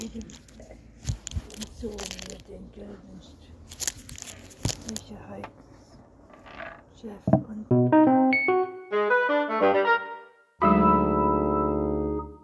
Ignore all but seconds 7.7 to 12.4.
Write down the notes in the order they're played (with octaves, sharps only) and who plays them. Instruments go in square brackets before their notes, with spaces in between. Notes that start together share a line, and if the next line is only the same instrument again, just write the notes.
[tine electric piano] B2
D#4
C4
C#7
F#4
[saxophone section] G#3
B4
D4
A3
G2
G3
A#4
[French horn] D2 [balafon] F#3 G#3 F#4 [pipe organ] D#4 G#4 [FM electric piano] B5 E6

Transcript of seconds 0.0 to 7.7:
jedem entzogen mit den gelben Sicherheitschef und